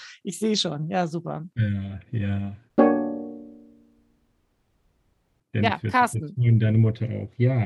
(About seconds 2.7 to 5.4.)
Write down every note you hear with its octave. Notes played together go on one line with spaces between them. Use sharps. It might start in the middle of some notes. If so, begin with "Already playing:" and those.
A#3 D4 F#4 C#5 G5 G#5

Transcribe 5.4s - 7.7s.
Dennis ja, Carsten. Und deine Mutter auch. Ja.